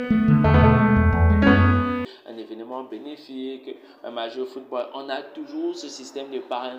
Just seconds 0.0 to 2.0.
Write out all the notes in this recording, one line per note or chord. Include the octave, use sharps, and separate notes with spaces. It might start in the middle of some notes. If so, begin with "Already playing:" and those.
Already playing: B3
A3
D3
E2 A3
B3
B2 A3
G#3
E2
E2
G#3
C#4
F#2 B3